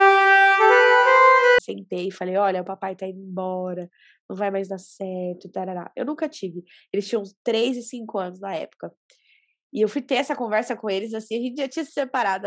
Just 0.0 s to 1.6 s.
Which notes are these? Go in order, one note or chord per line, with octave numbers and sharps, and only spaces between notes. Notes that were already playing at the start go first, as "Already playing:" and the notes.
Already playing: G4
A4
B4
C5
B4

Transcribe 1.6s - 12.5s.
sentei e falei: olha, o papai tá indo embora, não vai mais dar certo, tarará. Eu nunca tive. Eles tinham 3 e 5 anos na época. E eu fui ter essa conversa com eles, assim, a gente já tinha se separado